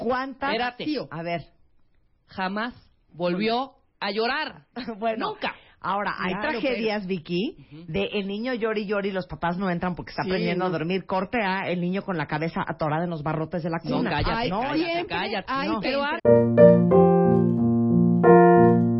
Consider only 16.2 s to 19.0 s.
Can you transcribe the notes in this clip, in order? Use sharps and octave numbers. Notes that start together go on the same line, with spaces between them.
A#2 A#4 D5
F3 A#4 D5
F3 G4 C5
A#2
A#2
F3
F3 F4 A#4
A#2